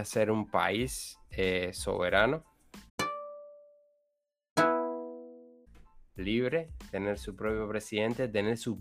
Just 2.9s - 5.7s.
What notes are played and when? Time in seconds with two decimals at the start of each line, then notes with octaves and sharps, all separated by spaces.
2.99 D5
4.57 B3 E4 G#5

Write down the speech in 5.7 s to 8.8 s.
libre, tener su propio presidente, tener su